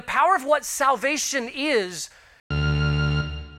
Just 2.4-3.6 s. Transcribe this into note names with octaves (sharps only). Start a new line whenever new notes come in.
D2 F6